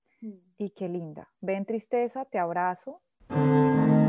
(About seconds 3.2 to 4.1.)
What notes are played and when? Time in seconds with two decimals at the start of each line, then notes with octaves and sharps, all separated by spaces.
3.30 D3 C4
3.74 D#3 A3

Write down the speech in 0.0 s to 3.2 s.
Y qué linda. Ven tristeza, te abrazo